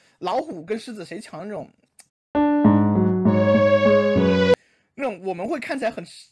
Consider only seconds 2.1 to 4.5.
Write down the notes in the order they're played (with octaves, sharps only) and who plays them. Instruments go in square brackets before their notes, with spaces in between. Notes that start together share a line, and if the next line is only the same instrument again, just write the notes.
[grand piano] D4
G#2
F#3
[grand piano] G#2 [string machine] C#5
[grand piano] G#2
G#3
[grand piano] F#2 [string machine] B4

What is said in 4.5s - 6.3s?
那种我们会看起来很